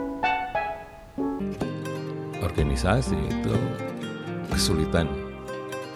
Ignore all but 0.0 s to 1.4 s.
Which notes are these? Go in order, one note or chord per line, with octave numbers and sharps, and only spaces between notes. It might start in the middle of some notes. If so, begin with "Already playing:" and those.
Already playing: C#4 E4 B4
F#5 A5
E5 G#5
C#4 F#4 A4 C#5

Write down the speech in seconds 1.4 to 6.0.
organisasi itu kesulitan.